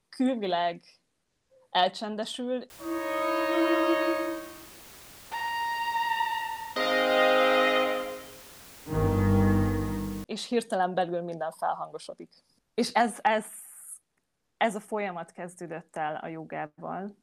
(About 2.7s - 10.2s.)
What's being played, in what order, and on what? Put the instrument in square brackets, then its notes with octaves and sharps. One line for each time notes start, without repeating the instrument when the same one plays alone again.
[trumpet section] D#4 C#5 D#5 [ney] E4
[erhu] A#5
[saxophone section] D#3 G#3 C4 [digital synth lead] D#5 [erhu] F5
[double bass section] G1 D#3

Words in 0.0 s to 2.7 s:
külvilág elcsendesül,